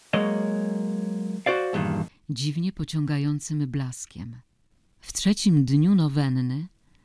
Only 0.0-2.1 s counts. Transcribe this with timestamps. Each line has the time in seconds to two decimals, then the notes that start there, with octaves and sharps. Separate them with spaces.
0.13 F#3 G#3 A#3 C#5 D#5
1.46 F#4 C5 D5 F5
1.73 E2 G2 A#2 D#3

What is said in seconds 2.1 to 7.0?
dziwnie pociągającym blaskiem. W trzecim dniu nowenny,